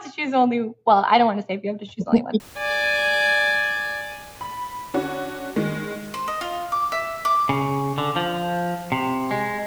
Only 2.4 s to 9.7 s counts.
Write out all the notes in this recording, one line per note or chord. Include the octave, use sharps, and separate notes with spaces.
D5 G#5
B5
D3 C#4 D4 F#4
D#3 G#3
C5
D#5
F4
D6
E5
D6
C#3
D3
F3
C3
G#3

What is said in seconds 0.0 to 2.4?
to choose only, well, I don't want to say if you have to choose only one